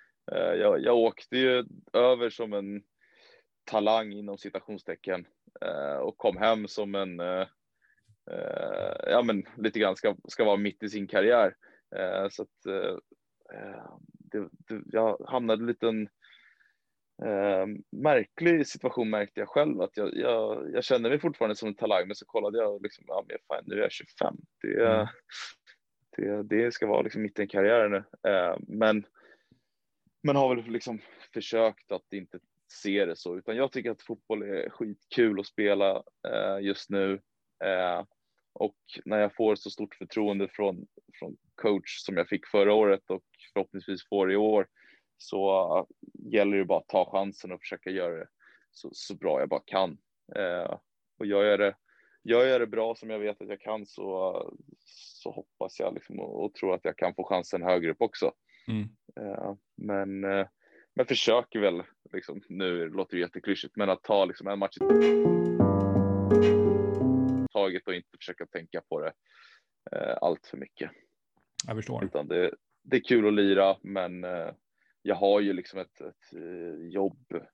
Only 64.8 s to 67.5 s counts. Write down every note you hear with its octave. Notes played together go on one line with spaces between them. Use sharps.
G4
A#3 G#4
F3
G2
G2
A#3 G#4
G3
C3